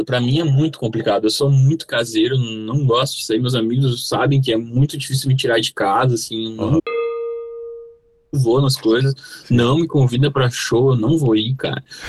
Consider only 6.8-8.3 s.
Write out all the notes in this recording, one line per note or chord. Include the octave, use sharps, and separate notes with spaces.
A#4